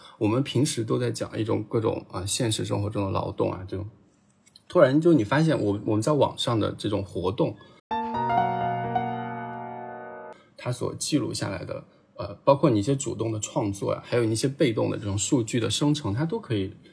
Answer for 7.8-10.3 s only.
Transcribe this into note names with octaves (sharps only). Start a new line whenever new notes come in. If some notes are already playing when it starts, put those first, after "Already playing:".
A#3 A5
B2 A#5
F5
F#3 F#5
B2 F5
A#3
F#5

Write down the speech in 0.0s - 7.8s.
我们平时都在讲一种各种啊现实生活中的劳动啊这种。突然就你发现，我我们在网上的这种活动，